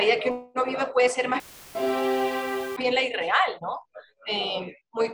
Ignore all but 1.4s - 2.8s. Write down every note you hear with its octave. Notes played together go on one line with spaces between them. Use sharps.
C4 G4 E5 G#5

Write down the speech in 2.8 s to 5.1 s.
bien la irreal, ¿no? Eh, muy